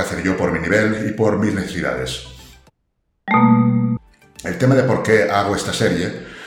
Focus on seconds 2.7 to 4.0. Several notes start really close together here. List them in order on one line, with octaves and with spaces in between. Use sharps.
G3 A3 B2 A#3